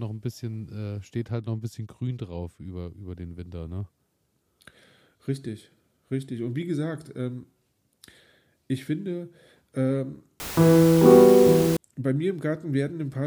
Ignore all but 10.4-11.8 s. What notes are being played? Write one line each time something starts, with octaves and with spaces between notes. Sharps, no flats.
E3
G3 B3 F#4
E3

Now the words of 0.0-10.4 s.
noch ein bisschen, äh, steht halt noch ein bisschen grün drauf über, über den Winter, ne? Richtig, richtig. Und wie gesagt, ähm, ich finde, ähm,